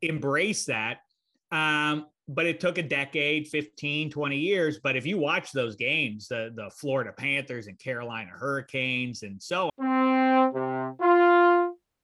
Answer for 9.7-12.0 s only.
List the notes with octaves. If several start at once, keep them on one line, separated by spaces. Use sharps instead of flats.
C4
C3
F4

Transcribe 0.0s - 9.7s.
embrace that. Um, but it took a decade 15 20 years. But if you watch those games the the florida panthers and carolina hurricanes and so